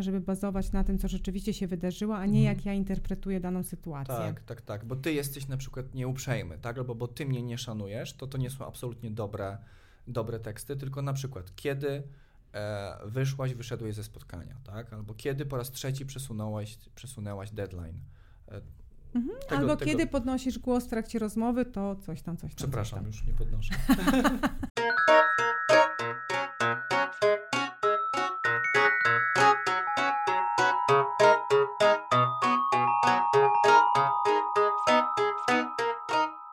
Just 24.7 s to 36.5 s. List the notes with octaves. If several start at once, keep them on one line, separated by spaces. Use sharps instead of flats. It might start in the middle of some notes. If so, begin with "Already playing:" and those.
A#3
F#6
E6 G#6
D#4 A#4 C#5
A#6
E6 G#6
A#3
D#4 A#4 C#5
A#2
F#3 C#4
A#2 F#6
F#3 C#4
G#3
C#4 F#4
G#3 E6
C#4 F#4
A#2 F#6 A#6
C#7
F#3 C#4 G#4 B6
F#6 A#6
F#6
A#2 E6 G#6
F#3 C#4 G#4
F#3 E6
G#5
C#4 F#4 B4
G#5
F#3 A#5
C#4 F#4 B4 B5
C#3
G#3 D#4 A#4
C#3
G#3 D#4 A#4
B2 D#6
F#3 B3 C#6
B2 G#5
A#5
F#3 B3 A#5
A#5
C#3
G#5
A#5
G#3 D#4 A#4
B5
C#3 D#6
G#3 D#4 A#4
G#3 D#6
B3 D#4 E6
G#3
B3 D#4
A#3
D#4 F#4 A#4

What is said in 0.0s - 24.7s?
żeby bazować na tym, co rzeczywiście się wydarzyło, a nie mhm. jak ja interpretuję daną sytuację. Tak, tak, tak, bo ty jesteś na przykład nieuprzejmy, tak, albo bo ty mnie nie szanujesz, to to nie są absolutnie dobre, dobre teksty, tylko na przykład kiedy e, wyszłaś, wyszedłeś ze spotkania, tak? Albo kiedy po raz trzeci przesunąłaś, przesunęłaś deadline. E, mhm. tego, Albo tego... kiedy podnosisz głos w trakcie rozmowy, to coś tam, coś tam. Przepraszam, coś tam. już nie podnoszę.